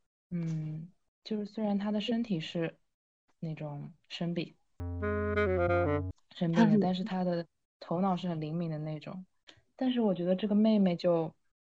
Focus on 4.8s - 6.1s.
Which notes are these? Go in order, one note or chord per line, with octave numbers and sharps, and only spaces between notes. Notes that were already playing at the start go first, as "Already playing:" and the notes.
Already playing: F2
G#3
G#3
F#3
F3
F#2 F3
D3